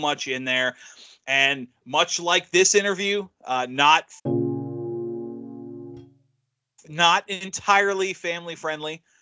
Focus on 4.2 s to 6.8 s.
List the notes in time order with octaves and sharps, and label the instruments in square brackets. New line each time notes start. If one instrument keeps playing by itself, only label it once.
[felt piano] A#2 C#3 F4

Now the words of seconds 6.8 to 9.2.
not entirely family friendly.